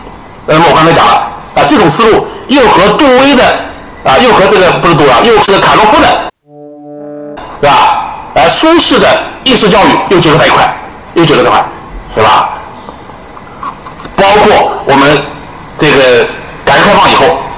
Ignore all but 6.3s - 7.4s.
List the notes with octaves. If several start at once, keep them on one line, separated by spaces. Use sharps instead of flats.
D3
D3
G#3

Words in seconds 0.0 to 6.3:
那么我刚才讲了啊，这种思路又和杜威的啊，又和这个不是杜啊，又和卡洛夫的，